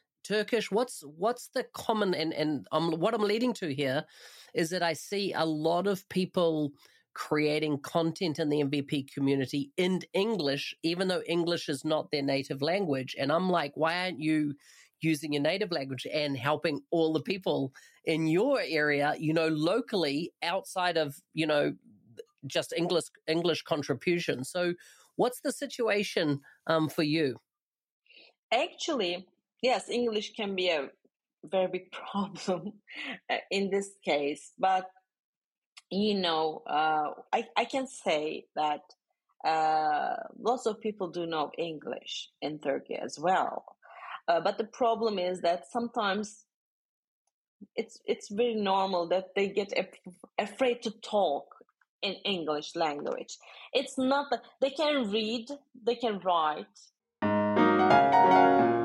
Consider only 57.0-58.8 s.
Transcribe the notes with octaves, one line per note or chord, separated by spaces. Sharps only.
G#2
F#3 A#3 D#4
F#5
C#3 F5 G#5
F#5 A#5
F#3 C#4
F#5
F5 G#5
A#2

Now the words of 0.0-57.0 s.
Turkish? What's what's the common and and what I'm leading to here is that I see a lot of people creating content in the MVP community in English, even though English is not their native language. And I'm like, why aren't you using your native language and helping all the people in your area, you know, locally outside of, you know, just English English contribution. So what's the situation um, for you? Actually, yes, English can be a very big problem uh, in this case, but you know, uh, I, I can say that uh, lots of people do know English in Turkey as well. Uh, but the problem is that sometimes it's it's very normal that they get af- afraid to talk in English language. It's not that they can read, they can write,